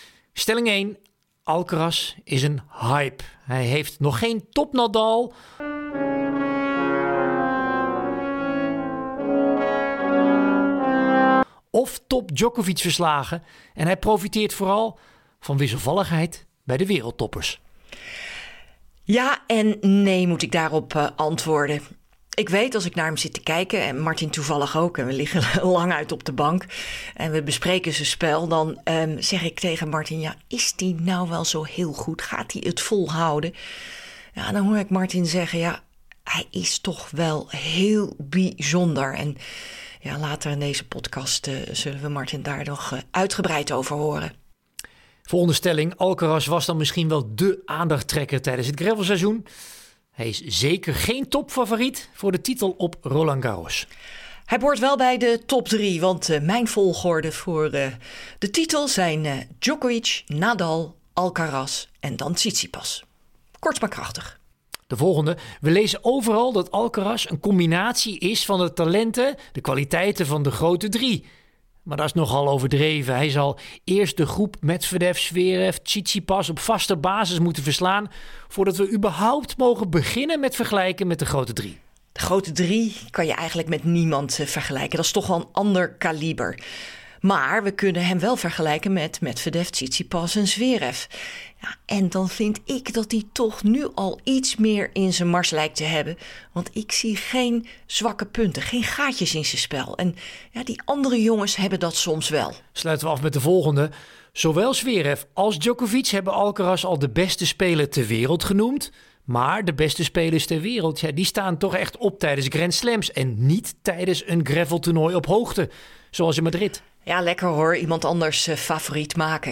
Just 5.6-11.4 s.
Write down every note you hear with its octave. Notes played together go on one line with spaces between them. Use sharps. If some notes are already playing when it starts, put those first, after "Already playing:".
Already playing: D4
C3 D#3 G#3 C#4
C#4
C#3 F3 A#3
C4
A#2 F#3 B3
C#4
A2 E3 A3 C4
C4
D#3 G#3 B3 C#4
C#4
B2 G3 B3 C#4
E3 G3 A#3 C4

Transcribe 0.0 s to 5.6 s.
Stelling 1. Alcaraz is een hype. Hij heeft nog geen top Nadal